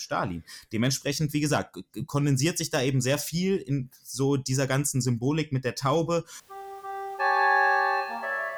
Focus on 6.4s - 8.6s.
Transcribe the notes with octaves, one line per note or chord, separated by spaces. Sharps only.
G4
G4
G4 C#5 G#5 A5
A#3
C#5 D5 E5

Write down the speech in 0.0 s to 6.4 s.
Stalin. Dementsprechend, wie gesagt, kondensiert sich da eben sehr viel in so dieser ganzen Symbolik mit der Taube